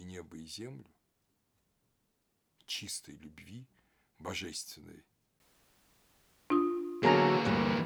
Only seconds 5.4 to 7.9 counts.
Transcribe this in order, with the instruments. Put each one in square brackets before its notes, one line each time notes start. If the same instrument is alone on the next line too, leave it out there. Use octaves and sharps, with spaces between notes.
[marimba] D4 F4 D#6
[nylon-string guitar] D3 F#3 [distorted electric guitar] E3 A#3 [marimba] B3 [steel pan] G#4 A#4 A#5
[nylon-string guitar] D2 G2 G3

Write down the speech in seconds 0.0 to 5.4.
небо и землю, чистой любви, божественной